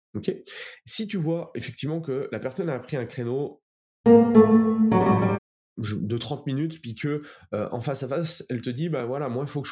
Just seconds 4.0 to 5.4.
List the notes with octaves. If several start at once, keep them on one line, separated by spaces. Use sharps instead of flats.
A#3
A3
F#3
G3
F#3
G3